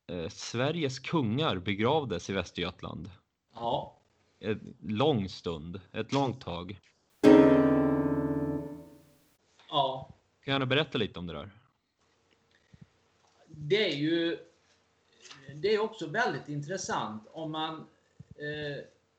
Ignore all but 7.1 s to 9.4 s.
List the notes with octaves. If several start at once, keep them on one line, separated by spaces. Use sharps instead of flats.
E2 D3 C4 C#4 D#4 G#4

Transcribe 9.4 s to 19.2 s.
Ja. Kan gärna berätta lite om det där. Det är ju det är också väldigt intressant om man Eh,